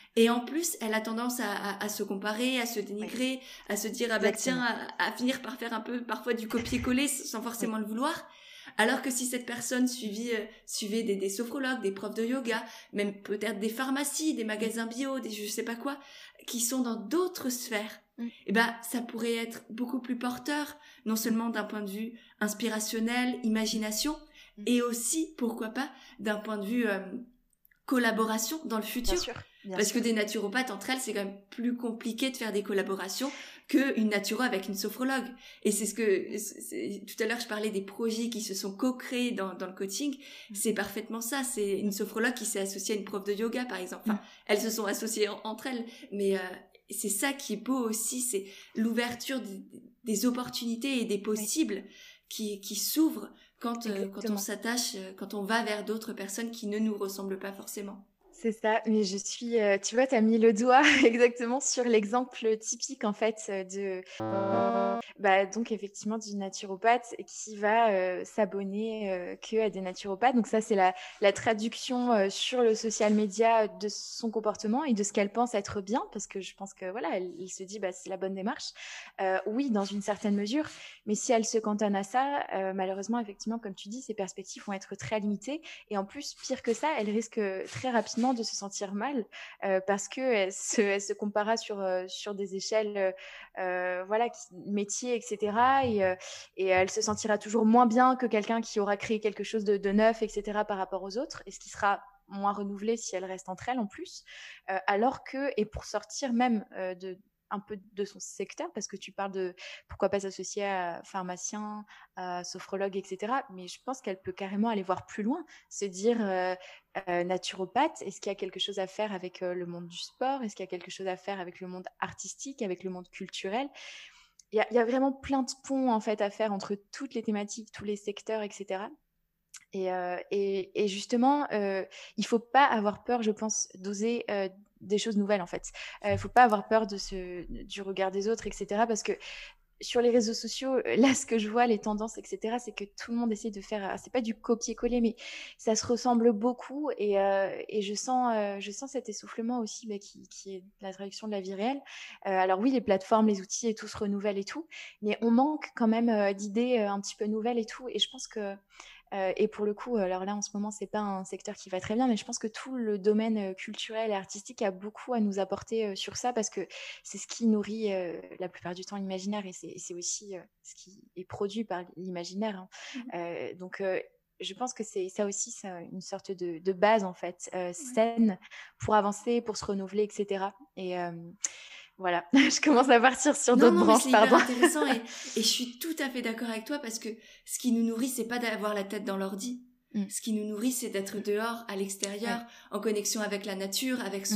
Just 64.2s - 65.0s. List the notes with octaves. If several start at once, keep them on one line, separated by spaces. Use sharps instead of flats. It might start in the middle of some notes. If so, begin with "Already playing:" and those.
Already playing: A2
G3
A#3
G3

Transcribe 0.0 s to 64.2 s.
et en plus, elle a tendance à, à, à se comparer, à se dénigrer, oui. à se dire, ah bah tiens, à, à, finir par faire un peu parfois du copier-coller sans forcément oui. le vouloir. Alors que si cette personne suivait, euh, suivait des, des, sophrologues, des profs de yoga, même peut-être des pharmacies, des magasins bio, des je sais pas quoi, qui sont dans d'autres sphères, mm. eh ben ça pourrait être beaucoup plus porteur, non seulement d'un point de vue inspirationnel, imagination, mm. et aussi, pourquoi pas, d'un point de vue euh, collaboration dans le futur. Bien sûr, bien Parce sûr. que des naturopathes entre elles, c'est quand même plus compliqué de faire des collaborations qu'une naturo avec une sophrologue. Et c'est ce que tout à l'heure je parlais des projets qui se sont co-créés dans, dans le coaching. Mm. C'est parfaitement ça. C'est une sophrologue qui s'est associée à une prof de yoga par exemple. Enfin, mm. elles se sont associées en, entre elles, mais euh, c'est ça qui est beau aussi, c'est l'ouverture des, opportunités et des possibles qui, qui s'ouvrent quand, euh, quand on s'attache, euh, quand on va vers d'autres personnes qui ne nous ressemblent pas forcément. C'est ça, mais je suis, euh, tu vois, tu as mis le doigt exactement sur l'exemple typique en fait de,